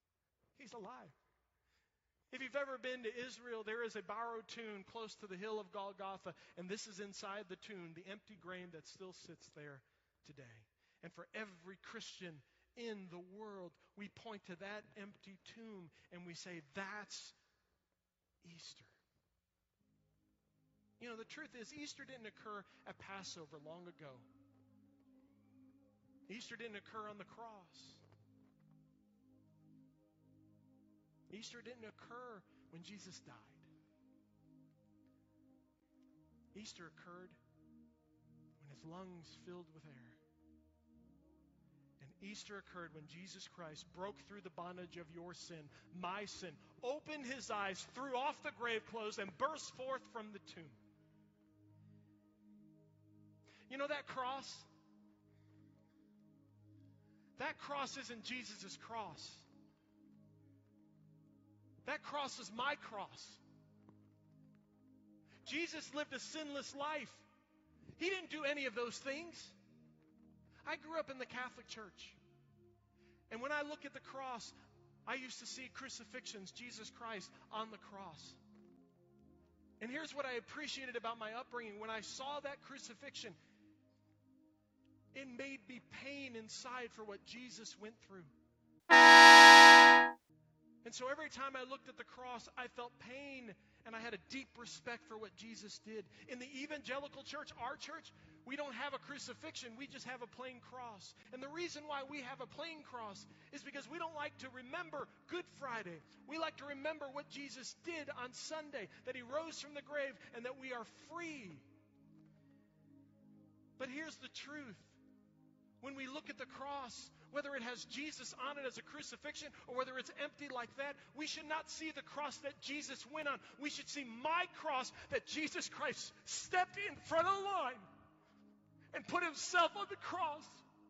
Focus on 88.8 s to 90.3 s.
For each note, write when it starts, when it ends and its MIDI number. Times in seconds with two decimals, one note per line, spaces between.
88.91 90.09 59
88.91 90.09 62
88.91 90.09 64
88.91 90.09 80
88.91 90.09 82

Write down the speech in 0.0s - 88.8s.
He's alive. If you've ever been to Israel, there is a borrowed tomb close to the hill of Golgotha, and this is inside the tomb, the empty grave that still sits there today. And for every Christian in the world, we point to that empty tomb and we say, That's Easter. You know, the truth is, Easter didn't occur at Passover long ago. Easter didn't occur on the cross. Easter didn't occur when Jesus died. Easter occurred when his lungs filled with air. And Easter occurred when Jesus Christ broke through the bondage of your sin, my sin, opened his eyes, threw off the grave clothes, and burst forth from the tomb. You know that cross? That cross isn't Jesus' cross. That cross is my cross. Jesus lived a sinless life. He didn't do any of those things. I grew up in the Catholic Church. And when I look at the cross, I used to see crucifixions, Jesus Christ on the cross. And here's what I appreciated about my upbringing. When I saw that crucifixion, it made me pain inside for what Jesus went through.